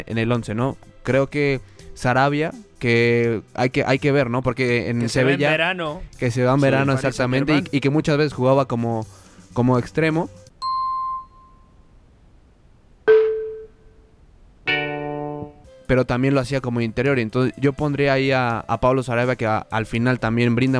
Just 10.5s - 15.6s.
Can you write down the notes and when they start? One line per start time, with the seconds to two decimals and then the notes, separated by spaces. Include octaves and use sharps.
10.62 C6
13.08 A4
14.67 D3 F#4 A#4 D5